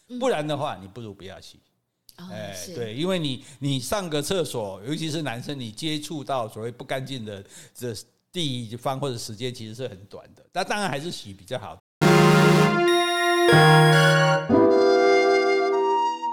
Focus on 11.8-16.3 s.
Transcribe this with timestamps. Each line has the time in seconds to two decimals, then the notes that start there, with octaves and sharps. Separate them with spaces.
12.01 D#3 F#3 G#3 F4 F5
12.88 A#6
13.48 D#3 A#4 G#6
13.91 C#5 F6 F#6
14.49 B3 D4 E4 G4 F5
14.69 F5
15.72 A#5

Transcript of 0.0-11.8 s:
不然的话，你不如不要洗。哎，对，因为你你上个厕所，尤其是男生，你接触到所谓不干净的这。地方或者时间其实是很短的，那当然还是洗比较好。